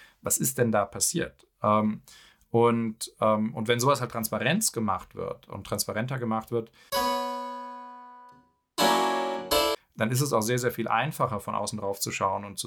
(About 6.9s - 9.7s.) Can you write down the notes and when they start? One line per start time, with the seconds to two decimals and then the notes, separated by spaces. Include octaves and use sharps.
6.92 B3 B4 C#5
8.78 F#3 A#3 C#4 D4 E4 F4
9.51 D4 E4 A4 C5 D5 F5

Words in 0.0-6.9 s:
was ist denn da passiert? Ähm, und, ähm, und wenn sowas halt Transparenz gemacht wird und transparenter gemacht wird,